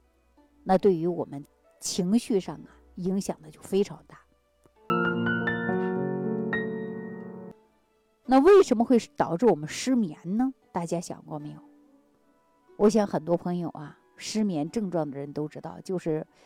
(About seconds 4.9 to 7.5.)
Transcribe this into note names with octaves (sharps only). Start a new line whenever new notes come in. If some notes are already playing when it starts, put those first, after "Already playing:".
Already playing: F3 A#3 E6 F6
F6
A#2
F#6
A#3
A6
F#3
C#3
A3
A3 A#6